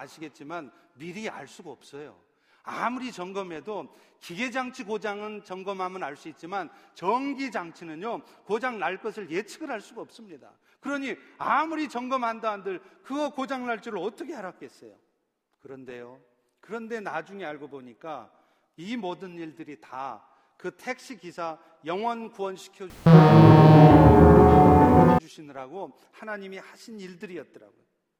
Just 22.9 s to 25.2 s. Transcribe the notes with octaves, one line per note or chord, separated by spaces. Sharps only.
E3
D#3 F#3
A2
A#1
A#1
D3
D#2
E1
F3
F#3
D3
F2
B3
F3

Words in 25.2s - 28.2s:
주시느라고 하나님이 하신 일들이었더라고요.